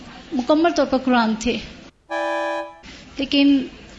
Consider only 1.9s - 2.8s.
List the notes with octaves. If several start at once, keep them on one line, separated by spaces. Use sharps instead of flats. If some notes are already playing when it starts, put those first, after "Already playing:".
E4 D5 G5 G#5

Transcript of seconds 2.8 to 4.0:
لیکن